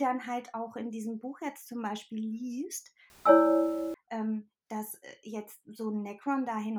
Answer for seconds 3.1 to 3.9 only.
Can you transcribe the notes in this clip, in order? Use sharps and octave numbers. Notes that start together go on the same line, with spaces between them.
E4 C#5 D5 G#5 E6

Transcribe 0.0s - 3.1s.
dann halt auch in diesem Buch jetzt zum Beispiel liest,